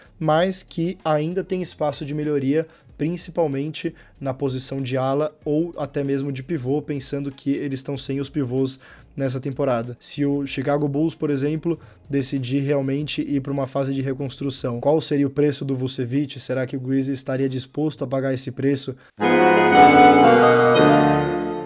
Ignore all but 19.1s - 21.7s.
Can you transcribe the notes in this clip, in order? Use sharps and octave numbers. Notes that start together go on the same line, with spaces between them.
G#2 F3 B3 G#4
F#4
G#4
F#2 D3 G#3 B3 F#5
B2 A#3 F5
D#5
D#5
D2 D3 F3 D#5
F5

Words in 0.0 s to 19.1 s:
mas que ainda tem espaço de melhoria, principalmente na posição de ala ou até mesmo de pivô, pensando que eles estão sem os pivôs nessa temporada. Se o Chicago Bulls, por exemplo, decidir realmente ir para uma fase de reconstrução, qual seria o preço do Vucevic? Será que o Grizzlies estaria disposto a pagar esse preço,